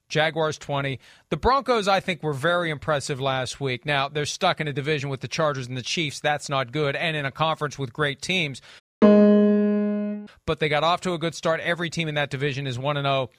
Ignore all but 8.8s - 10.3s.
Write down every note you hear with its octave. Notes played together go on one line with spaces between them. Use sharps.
G#3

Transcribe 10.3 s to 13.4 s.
But they got off to a good start. Every team in that division is 1 0.